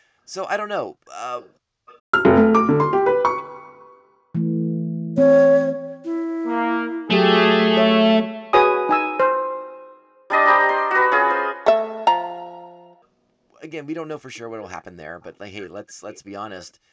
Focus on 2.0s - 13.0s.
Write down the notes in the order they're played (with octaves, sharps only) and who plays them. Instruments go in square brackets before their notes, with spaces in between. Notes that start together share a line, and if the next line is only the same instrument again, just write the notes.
[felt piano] F6
F1
A3
D6
D3
C6
G4
B4
C#6
[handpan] E3 A3
[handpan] C4 [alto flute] C#5
[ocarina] E4
[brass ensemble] A#3
[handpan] F#3 G4 [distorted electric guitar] A3 [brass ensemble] G#4
[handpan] C#5 [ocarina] E5
[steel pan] F#4 G#4 B4 C#5 G#5 D#6
D#4 G#5 E6
C5
[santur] G3 D4 D#5
G4 C5 A#5 B5
C6
F#4 B4
C#4 F4 G#4
C5
[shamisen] A3 E5
F3 A#5